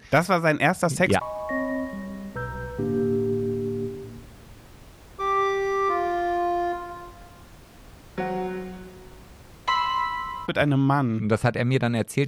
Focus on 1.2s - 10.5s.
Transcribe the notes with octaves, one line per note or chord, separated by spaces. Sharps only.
D#5 G#5 B5 C#6
C4 C#5 D#5 A#6
G3
B1 B2 B4 A#5 E6 G6
A2 D3 A#3 D4 G4
G4 D6
F4
F#3 C5 F#5
B5 C6 E6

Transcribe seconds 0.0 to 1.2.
Das war sein erster Sex Ja.